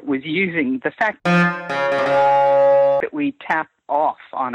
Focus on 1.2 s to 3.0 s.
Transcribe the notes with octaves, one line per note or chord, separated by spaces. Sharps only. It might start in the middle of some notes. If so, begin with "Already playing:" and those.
F3
C#3
C#3
C3
C#3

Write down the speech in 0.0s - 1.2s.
was using the fact